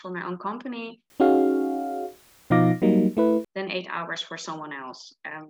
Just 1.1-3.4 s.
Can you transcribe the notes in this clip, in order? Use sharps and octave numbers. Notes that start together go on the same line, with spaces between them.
C#4 D#4 F#4 G#4 F5
B2 F3 D#4 F5 D6 A#6
F#3 G3 A#3 D#4
A3 E4 B4